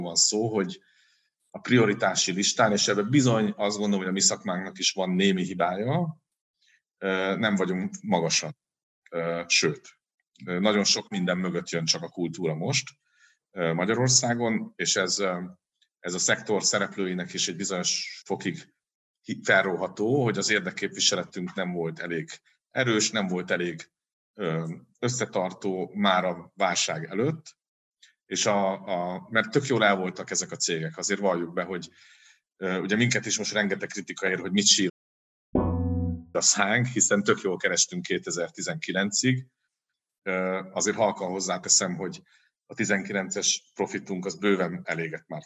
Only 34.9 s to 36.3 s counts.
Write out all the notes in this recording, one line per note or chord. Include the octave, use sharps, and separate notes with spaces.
F2 B3